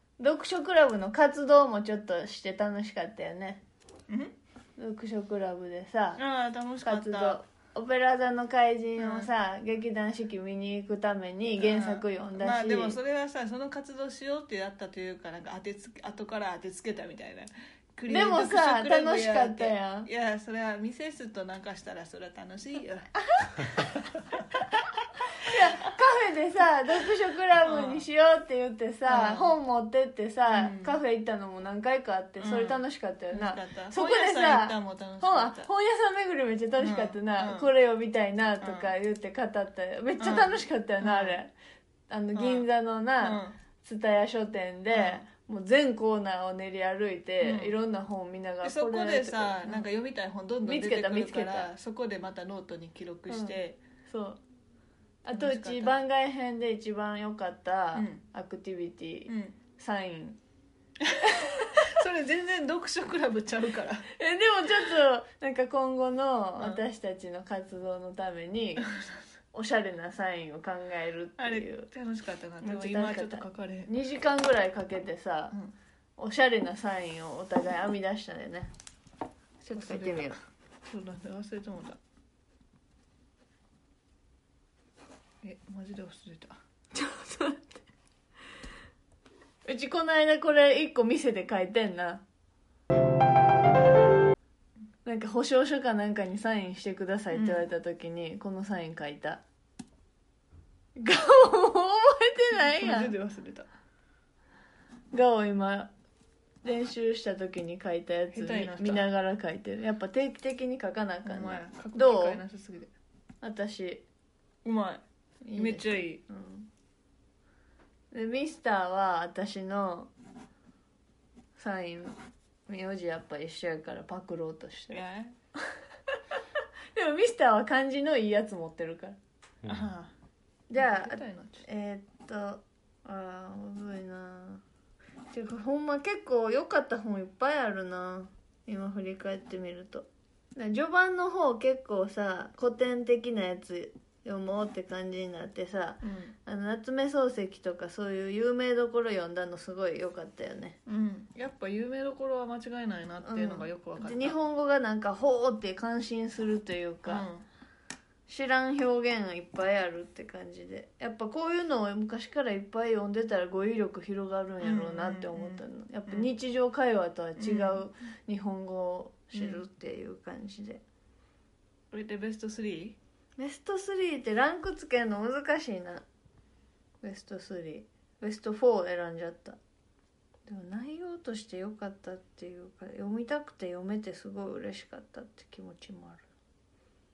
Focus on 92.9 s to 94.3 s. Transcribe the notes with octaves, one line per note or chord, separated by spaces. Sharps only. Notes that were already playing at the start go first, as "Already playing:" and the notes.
Already playing: D2 C3 F3 C4 E5
G5
G5
G5
F2 D3 G3 F5
C5
C5
A4
G4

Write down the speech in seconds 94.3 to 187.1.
なんか保証書かなんかにサインしてくださいって言われた時に、このサイン書いたガオ覚えてないやん。で忘れた。ガオ今練習した時に書いたやつ下手になった見ながら書いてる。やっぱ定期的に書かなあかんお前ね書くどう機会なさすぎて。私。うまい。いいめっちゃいい。うん。でミスターは私のサイン名字やっぱ一緒やからパクろうとしてる。えでもミスターは漢字のいいやつ持ってるから。うん。あじゃあえーっとあーむずいな。てかほんま結構良かった本いっぱいあるな。今振り返ってみると。序盤の方結構さ古典的なやつ読もうって感じになってさたあの夏目漱石とかそういう有名どころ読んだのすごい良かったよね。うん、うん、やっぱ有名どころは間違いないなっていうのがよく分かった、で日本語がなんか「ほう」って感心するといううか、ん知らん表現がいっぱいあるって感じで。やっぱこういうのを昔からいっぱい読んでたら語彙力広がるんやろうなって思ったの、やっぱ日常会話とは違う日本語を知るっていう感じで、これでベスト 3? ベスト3ってランクつけるの難しいな。ベスト3 ベスト4選んじゃった。でも内容として良かったっていうか読みたくて読めてすごい嬉しかったって気持ちもある